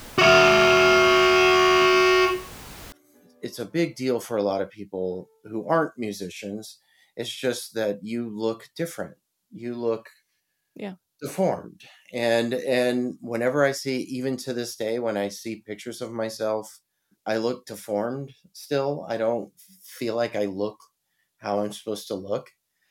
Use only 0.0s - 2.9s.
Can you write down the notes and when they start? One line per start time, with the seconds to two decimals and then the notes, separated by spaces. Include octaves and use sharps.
0.18 F#4 E5